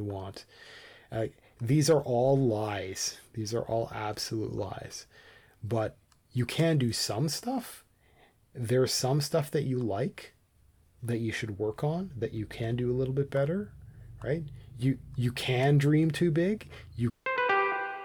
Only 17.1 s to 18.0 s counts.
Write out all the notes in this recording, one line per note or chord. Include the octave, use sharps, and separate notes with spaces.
C5
B4
G4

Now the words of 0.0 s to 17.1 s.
want. Uh, these are all lies. These are all absolute lies. But you can do some stuff. There's some stuff that you like that you should work on that you can do a little bit better, right? You you can dream too big. You